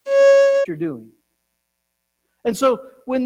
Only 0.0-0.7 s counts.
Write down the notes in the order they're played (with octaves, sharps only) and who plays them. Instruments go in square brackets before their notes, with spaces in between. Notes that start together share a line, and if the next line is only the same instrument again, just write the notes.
[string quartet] C#5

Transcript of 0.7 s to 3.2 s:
you're doing. And so when